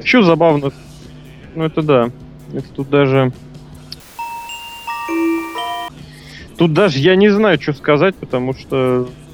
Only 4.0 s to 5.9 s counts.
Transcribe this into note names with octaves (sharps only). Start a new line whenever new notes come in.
A#5
F7
A#5 D6 A#6
E4 G4 C#5 D7
A#5
A#4 F5 B5 A#6 G7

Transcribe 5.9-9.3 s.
Тут даже я не знаю, что сказать, потому что...